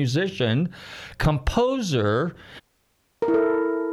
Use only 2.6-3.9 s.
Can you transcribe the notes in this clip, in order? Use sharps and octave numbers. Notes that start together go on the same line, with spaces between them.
A#4
E4
A4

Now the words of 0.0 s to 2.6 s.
musician, composer,